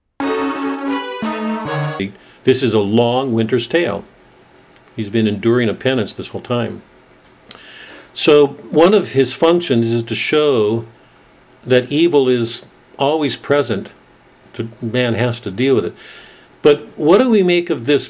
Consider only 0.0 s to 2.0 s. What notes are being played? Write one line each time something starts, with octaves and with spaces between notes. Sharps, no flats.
C#4 D#4 F#4 A4
C#4
G4 B4
A3 D#4 A4
D3 D#3 C#5 F#5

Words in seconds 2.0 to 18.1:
He, this is a long winter's tale. He's been enduring a penance this whole time. So one of his functions is to show that evil is always present. Man has to deal with it. But what do we make of this